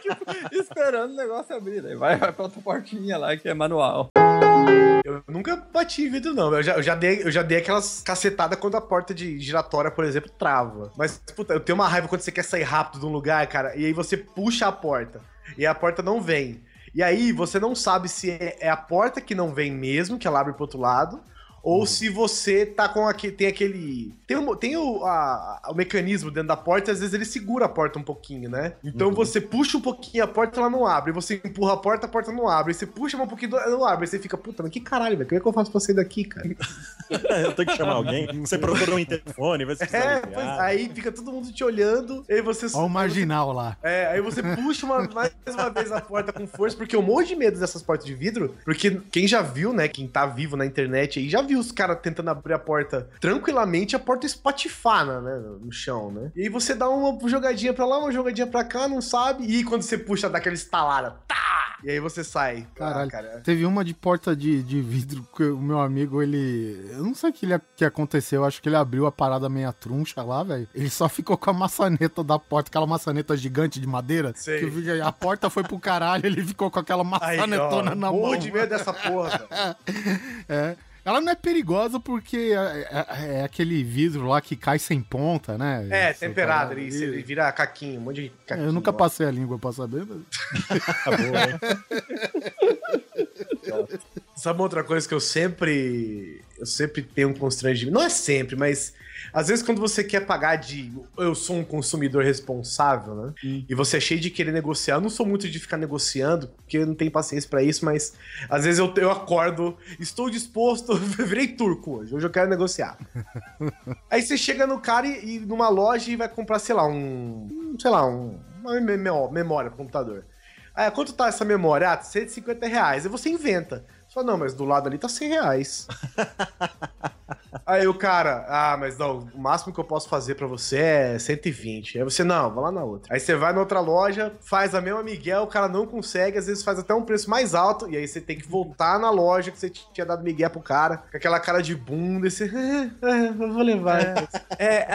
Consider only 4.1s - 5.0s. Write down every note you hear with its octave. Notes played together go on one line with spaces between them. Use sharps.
E3 G#4
G#4
C#3
G4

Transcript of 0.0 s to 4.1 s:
esperando o negócio abrir. Daí vai, vai pra outra portinha lá que é manual.